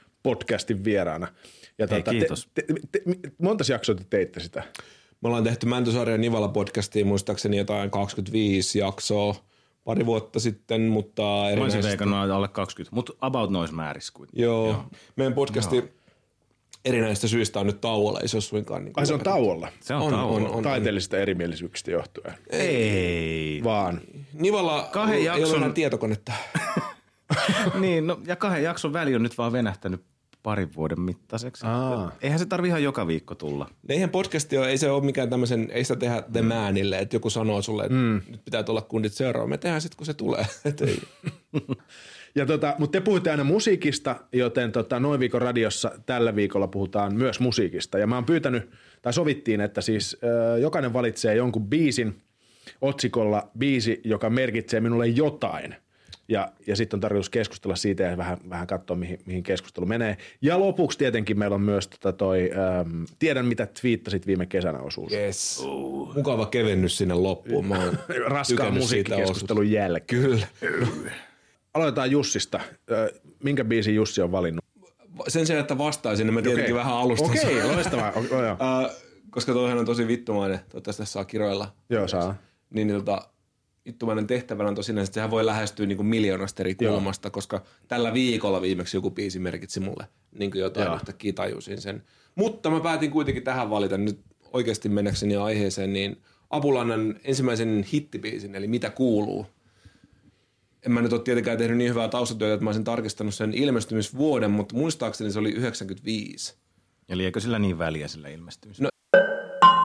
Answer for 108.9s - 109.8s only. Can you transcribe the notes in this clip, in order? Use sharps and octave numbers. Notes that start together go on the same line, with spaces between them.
C#5
C6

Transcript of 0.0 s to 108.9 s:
podcastin vieraana. Ja Hei, kiitos. Te, te, te, monta jaksoa te teitte sitä? Me ollaan tehty Mäntysaaren Nivala podcastiin muistaakseni jotain 25 jaksoa pari vuotta sitten, mutta Mä olisin erinäisesti... veikannut alle 20, mutta about noissa määrissä kuitenkin. Joo. Joo. Meidän podcasti erinäistä syistä on nyt tauolla, ei se ole suinkaan niin Ai se on tauolla. Se on, On, tauolla. on, on. Taiteellisista erimielisyyksistä johtuen. Ei. Vaan. Nivala Kahden ei jakson- ole enää tietokonetta. niin, no, ja kahden jakson väli on nyt vaan venähtänyt parin vuoden mittaiseksi. Aa. Eihän se tarvi ihan joka viikko tulla. Eihän podcasti ole, ei se ole mikään tämmöisen, ei sitä tehdä The Manille, että joku sanoo sulle, että mm. nyt pitää tulla kundit seuraava. Me tehdään sitten, kun se tulee. Ei. Ja tota, mutta te puhutte aina musiikista, joten tota, noin viikon radiossa tällä viikolla puhutaan myös musiikista. Ja mä oon pyytänyt, tai sovittiin, että siis ö, jokainen valitsee jonkun biisin otsikolla biisi, joka merkitsee minulle jotain. Ja, ja sitten on tarkoitus keskustella siitä ja vähän, vähän katsoa, mihin, mihin keskustelu menee. Ja lopuksi tietenkin meillä on myös tota toi, ähm, tiedän mitä twiittasit viime kesänä osuus. Yes. Mukava kevennys sinne loppuun. Mä Raskaan musiikkikeskustelun jälkeen. Kyllä. Aloitetaan Jussista. Minkä biisin Jussi on valinnut? Sen sijaan, että vastaisin, niin mä tietenkin Okei. vähän alustan. Okei, sen. loistavaa. O- o- joo. Koska toihan on tosi vittumainen, toivottavasti tässä saa kiroilla. Joo, saa. Niin tota, vittumainen tehtävänä on tosiaan, että sehän voi lähestyä niin kuin miljoonasta eri Joo. kulmasta, koska tällä viikolla viimeksi joku biisi merkitsi mulle niin kuin jotain Joo. yhtäkkiä tajusin sen. Mutta mä päätin kuitenkin tähän valita nyt oikeasti mennäkseni aiheeseen, niin Apulannan ensimmäisen hittibiisin, eli Mitä kuuluu. En mä nyt ole tietenkään tehnyt niin hyvää taustatyötä, että mä olisin tarkistanut sen ilmestymisvuoden, mutta muistaakseni se oli 95. Eli eikö sillä niin väliä sillä ilmestymisellä?